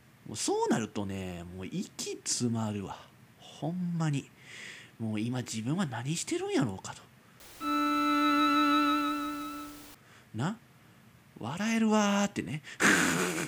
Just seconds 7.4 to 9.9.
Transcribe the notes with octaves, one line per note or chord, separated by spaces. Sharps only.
D4 E6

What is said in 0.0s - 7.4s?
そうなるとねもう息詰まるわ。ほんまに。もう今自分は何してるんやろうかと。